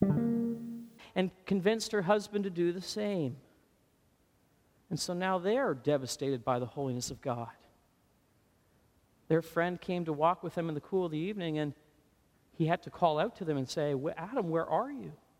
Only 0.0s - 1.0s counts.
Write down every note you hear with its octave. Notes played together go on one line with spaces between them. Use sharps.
G3
D3
A#3